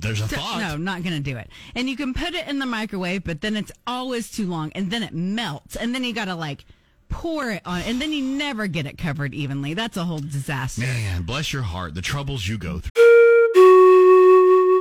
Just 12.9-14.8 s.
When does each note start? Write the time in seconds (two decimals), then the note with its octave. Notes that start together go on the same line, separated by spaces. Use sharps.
12.96 A#4
13.54 F#4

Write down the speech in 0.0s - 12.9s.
There's a thought. No, not gonna do it. And you can put it in the microwave, but then it's always too long, and then it melts, and then you gotta like pour it on, and then you never get it covered evenly. That's a whole disaster. Man, bless your heart. The troubles you go through.